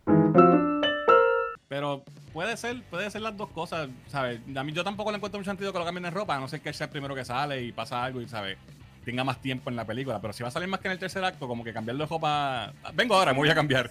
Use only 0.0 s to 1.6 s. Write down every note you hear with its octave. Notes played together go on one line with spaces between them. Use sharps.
D#3 E3 G#3
F3 C4 F4 F#4 F5 E6
D4
D5 A6 F#7
A#4 C5 E6 F6